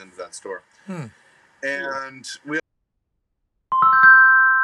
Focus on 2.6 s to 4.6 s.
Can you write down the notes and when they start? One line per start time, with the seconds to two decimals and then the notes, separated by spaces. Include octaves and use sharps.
3.72 C6
3.82 E6
3.93 G6
4.03 G6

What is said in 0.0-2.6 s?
into that store. Hmm. And we